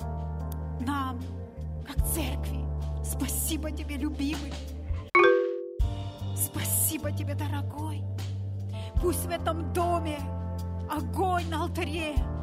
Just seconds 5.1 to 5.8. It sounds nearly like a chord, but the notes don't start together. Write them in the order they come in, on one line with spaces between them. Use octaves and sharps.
F4 G4 B4